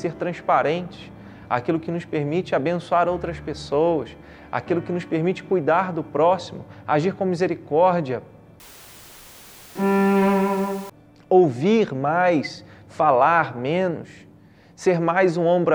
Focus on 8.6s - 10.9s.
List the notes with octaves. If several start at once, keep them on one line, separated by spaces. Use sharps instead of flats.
G3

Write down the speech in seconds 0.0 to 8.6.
ser transparentes, aquilo que nos permite abençoar outras pessoas, aquilo que nos permite cuidar do próximo, agir com misericórdia,